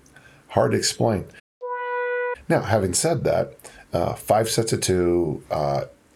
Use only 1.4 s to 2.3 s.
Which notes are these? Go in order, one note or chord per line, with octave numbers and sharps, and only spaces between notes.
B4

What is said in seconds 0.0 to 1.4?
hard to explain.